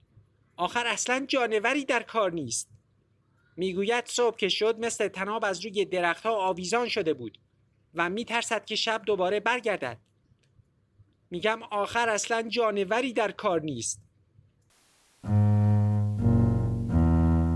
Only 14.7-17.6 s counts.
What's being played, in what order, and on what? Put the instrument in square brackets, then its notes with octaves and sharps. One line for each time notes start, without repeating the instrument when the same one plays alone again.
[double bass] G#2
F#1 A#2
E2